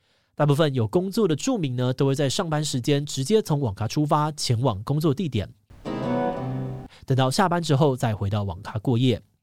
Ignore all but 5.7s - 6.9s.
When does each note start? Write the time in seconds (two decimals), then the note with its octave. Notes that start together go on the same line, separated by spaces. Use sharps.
5.85 C3 D#3 G#3 C4 E4
6.03 E3 F#3 G3 B3 F#5
6.33 G2 C3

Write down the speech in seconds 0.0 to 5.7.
大部分有工作的住民呢，都会在上班时间直接从网咖出发，前往工作地点。